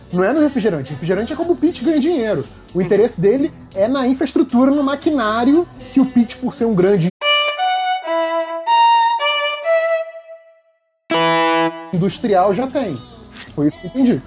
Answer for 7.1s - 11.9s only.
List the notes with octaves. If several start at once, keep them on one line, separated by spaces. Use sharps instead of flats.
D5
F#5
E4
A#5
D5
E5
E4 B4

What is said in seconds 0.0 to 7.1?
não é no refrigerante. refrigerante é como o Pete ganha dinheiro. O interesse dele é na infraestrutura, no maquinário que o Pete, por ser um grande